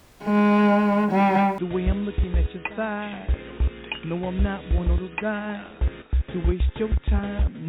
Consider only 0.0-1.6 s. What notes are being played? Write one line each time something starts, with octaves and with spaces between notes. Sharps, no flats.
G#3
G3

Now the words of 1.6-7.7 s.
The way I'm looking at your side. No, I'm not one of those guys to waste your time.